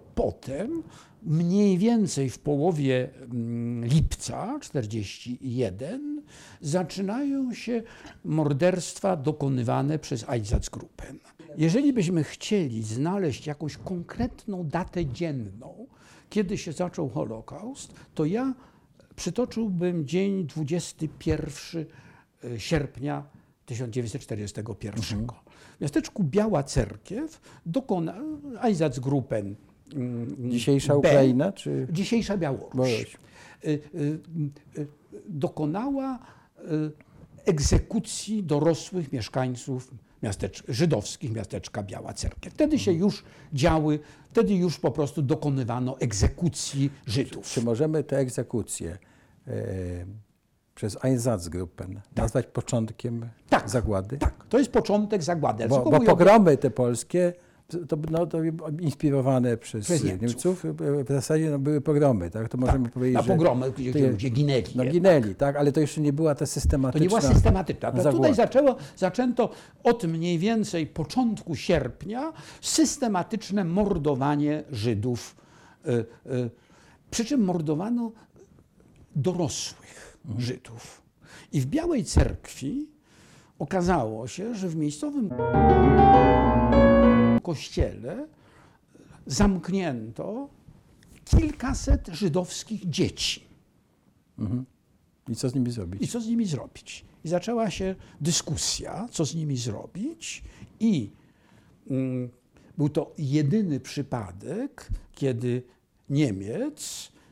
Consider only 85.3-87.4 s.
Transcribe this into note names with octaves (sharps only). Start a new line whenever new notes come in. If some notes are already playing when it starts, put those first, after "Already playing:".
Already playing: B2
A#4
D2 G4
F#4
C#3 F#4
G4
B1 B4
A#2
A#1 C#5
A#2 B4